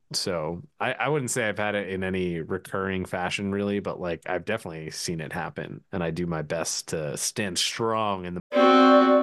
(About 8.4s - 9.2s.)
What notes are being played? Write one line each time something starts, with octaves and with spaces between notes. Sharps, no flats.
C4 F#4 D5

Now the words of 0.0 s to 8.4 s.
so I, I wouldn't say i've had it in any recurring fashion really but like i've definitely seen it happen and i do my best to stand strong in the